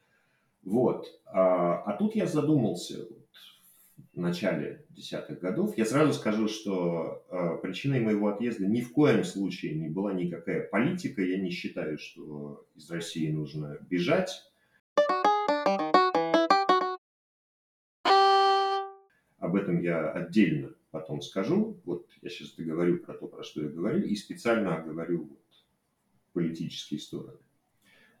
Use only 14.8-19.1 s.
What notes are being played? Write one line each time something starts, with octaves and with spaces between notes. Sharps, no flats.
D5
F#4
G#4
D4
G3
D#3
F#4
E3
E4
G4
F#4
F#4
G4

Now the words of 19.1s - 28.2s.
Об этом я отдельно потом скажу. Вот я сейчас договорю про то, про что я говорю, и специально оговорю вот, политические стороны.